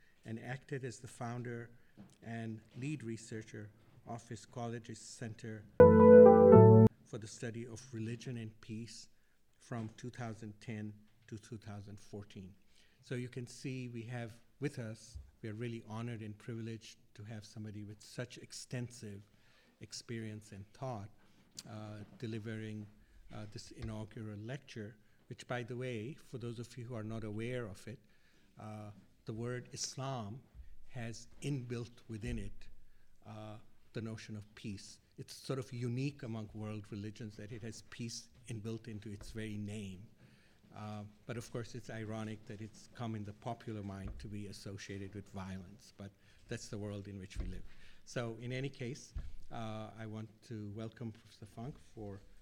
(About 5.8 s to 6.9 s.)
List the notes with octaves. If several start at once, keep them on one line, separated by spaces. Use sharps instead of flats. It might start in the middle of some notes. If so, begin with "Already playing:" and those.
Already playing: F#2 E3 A3 A4 B4
B4
G4
A2 F#3 A3 A4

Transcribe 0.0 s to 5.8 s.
and acted as the founder and lead researcher of his college's Center